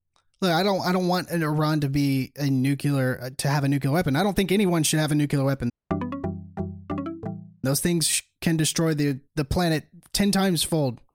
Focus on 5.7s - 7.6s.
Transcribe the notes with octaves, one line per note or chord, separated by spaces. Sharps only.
F#2 E3 G3 D4
B3
C#4
F#2 E3 G3
F#2 E3 G3
F#2 E3 G3 D4
C#4
E4
A2 E3 G3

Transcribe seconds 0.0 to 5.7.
Look, I don't I don't want an Iran to be a nuclear uh, to have a nuclear weapon. I don't think anyone should have a nuclear weapon.